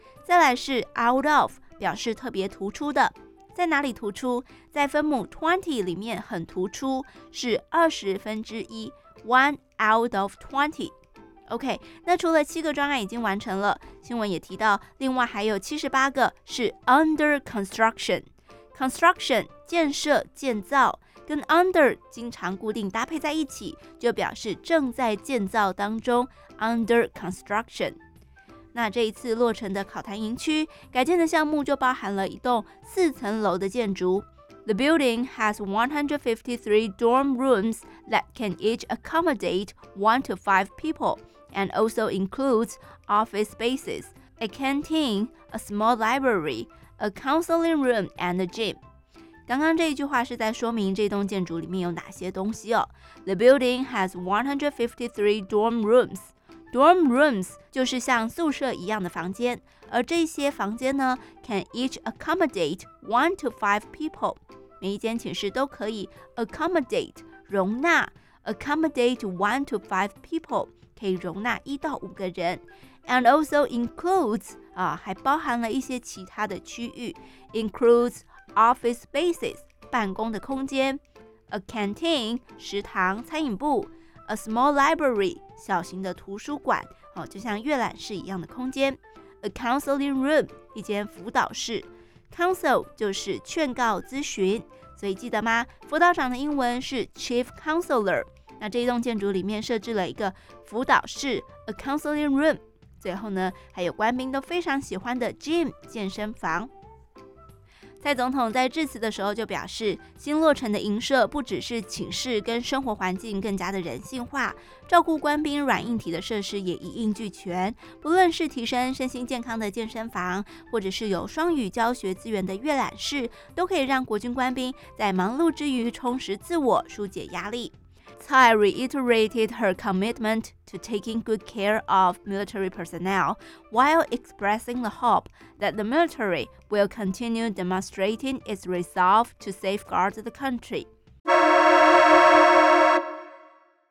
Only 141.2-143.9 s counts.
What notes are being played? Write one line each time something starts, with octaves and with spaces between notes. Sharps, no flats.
D#4 F4 C#5 E5 C#6